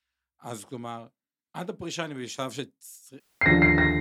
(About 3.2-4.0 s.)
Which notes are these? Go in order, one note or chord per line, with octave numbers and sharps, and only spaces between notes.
C7
D#2 D3 F3 A#6
C7
A#6